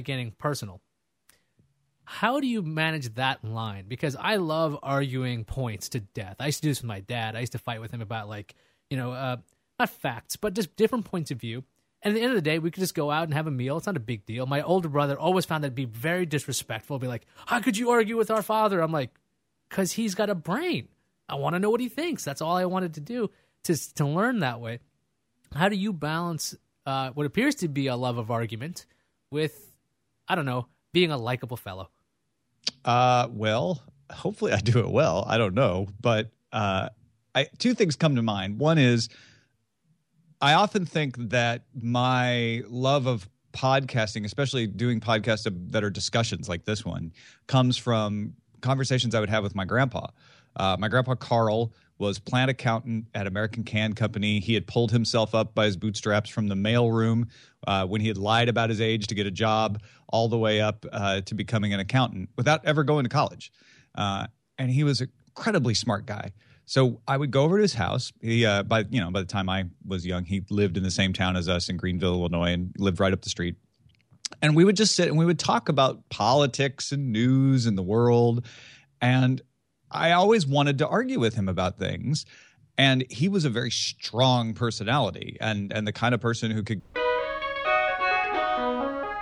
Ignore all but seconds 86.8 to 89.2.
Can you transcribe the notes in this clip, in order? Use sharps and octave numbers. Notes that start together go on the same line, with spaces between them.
D#4 B4
C#5
C#5
C#5
F#4 D#5
C#5
F#4
G#4
D#4 F#4
B3
C#4
G#4